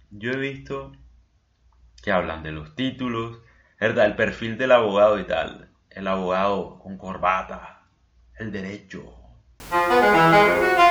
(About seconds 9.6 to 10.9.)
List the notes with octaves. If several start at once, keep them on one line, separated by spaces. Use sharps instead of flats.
F3
B3
G#3
E3
G#3
F2
F#4
F4